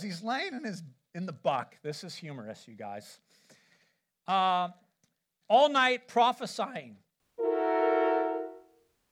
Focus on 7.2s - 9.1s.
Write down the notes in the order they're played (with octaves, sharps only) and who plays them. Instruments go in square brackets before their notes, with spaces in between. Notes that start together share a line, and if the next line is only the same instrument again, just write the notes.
[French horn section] E4 F#4 A4 A#4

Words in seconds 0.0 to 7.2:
He's laying in, his, in the buck. This is humorous, you guys. Uh, all night prophesying.